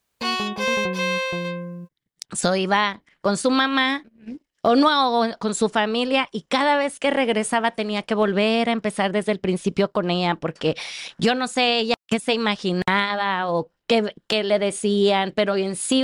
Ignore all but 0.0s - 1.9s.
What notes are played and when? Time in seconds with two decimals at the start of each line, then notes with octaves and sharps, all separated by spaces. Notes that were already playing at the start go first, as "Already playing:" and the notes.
0.21 A#3 F#4
0.40 G#3
0.58 G#3 C5
0.68 A#3
0.77 G#3
0.85 F#3
0.95 C5
1.32 F3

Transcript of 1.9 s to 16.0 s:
So iba con su mamá o no, o con su familia y cada vez que regresaba tenía que volver a empezar desde el principio con ella porque yo no sé ella qué se imaginaba o qué, qué le decían, pero en sí